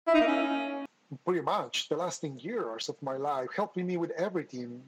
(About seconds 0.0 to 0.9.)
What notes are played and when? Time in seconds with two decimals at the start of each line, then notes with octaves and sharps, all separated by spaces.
0.07 E4
0.14 D#4
0.20 A#3
0.27 C#4